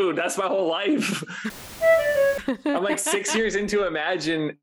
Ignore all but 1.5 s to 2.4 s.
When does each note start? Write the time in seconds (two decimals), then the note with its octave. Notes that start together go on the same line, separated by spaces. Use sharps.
1.81 E5
1.98 D5
2.14 C#5